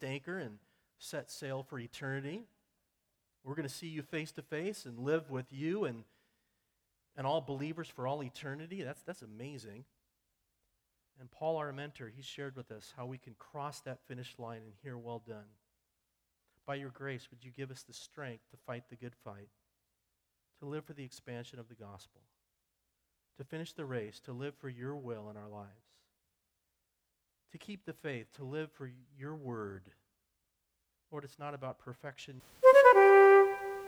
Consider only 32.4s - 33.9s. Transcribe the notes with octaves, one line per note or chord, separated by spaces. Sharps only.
C5
C#5
B4
G4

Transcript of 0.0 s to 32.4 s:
anchor and set sail for eternity. We're going to see you face to face and live with you and, and all believers for all eternity. That's, that's amazing. And Paul, our mentor, he shared with us how we can cross that finish line and hear, well done. By your grace, would you give us the strength to fight the good fight, to live for the expansion of the gospel, to finish the race, to live for your will in our lives? to keep the faith, to live for your word. Lord, it's not about perfection.